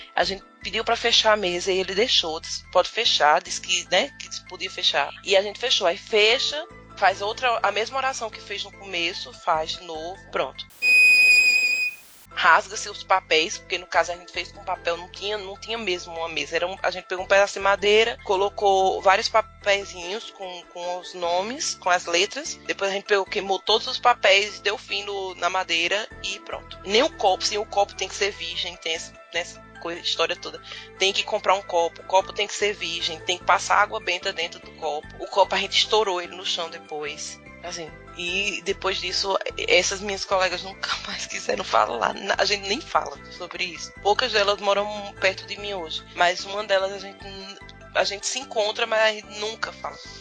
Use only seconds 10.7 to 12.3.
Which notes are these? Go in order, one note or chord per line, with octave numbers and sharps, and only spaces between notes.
D#7